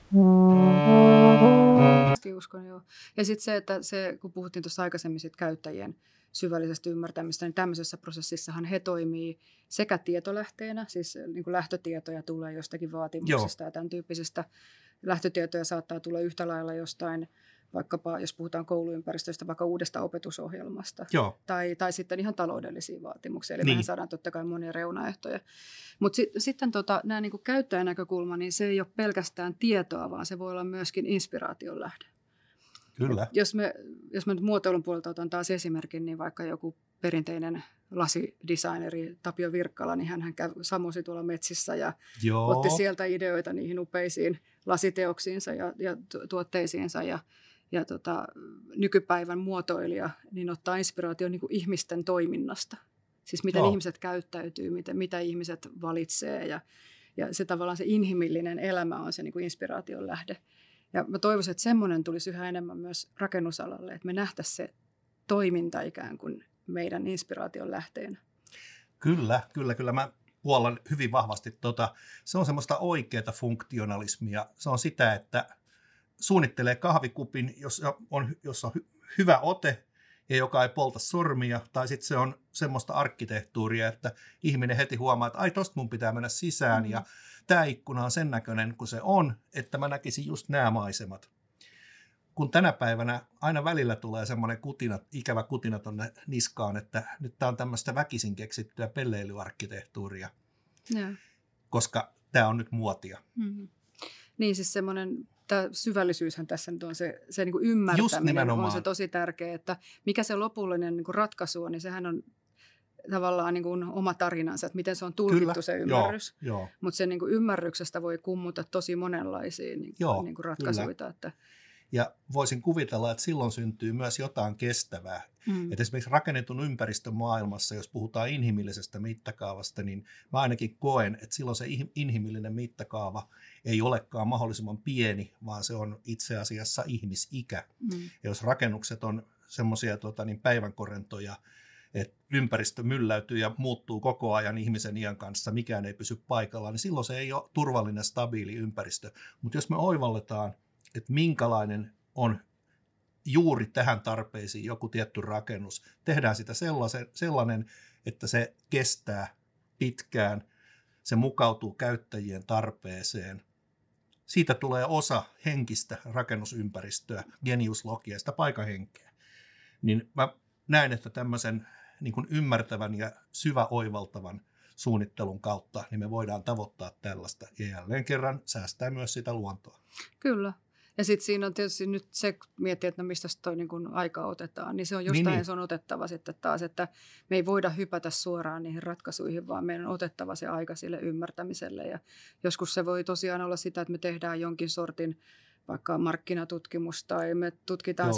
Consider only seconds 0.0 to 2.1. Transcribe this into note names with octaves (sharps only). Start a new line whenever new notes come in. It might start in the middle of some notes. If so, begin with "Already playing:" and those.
G3
F#3
D3
A3
A3
B3
C#3